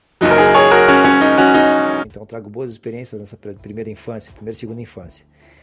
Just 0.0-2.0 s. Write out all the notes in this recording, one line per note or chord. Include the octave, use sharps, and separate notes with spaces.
F#1 F#2 F#3 D#4
A#4
D#4 G#4
G#4 C#5
F#4 A#4
C#4 F#4
C#4
D#4
C#4 F#4
D#4